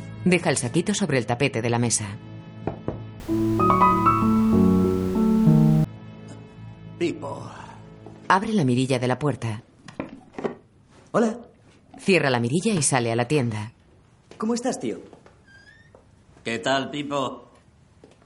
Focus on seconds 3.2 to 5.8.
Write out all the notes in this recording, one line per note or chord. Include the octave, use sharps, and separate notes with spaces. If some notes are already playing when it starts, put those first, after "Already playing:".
A2
F#3 D#6
C#6
B5 D#6
A2
C#6 E6
A3
F#2
F#3
A3
D#3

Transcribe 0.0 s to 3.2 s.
Deja el saquito sobre el tapete de la mesa.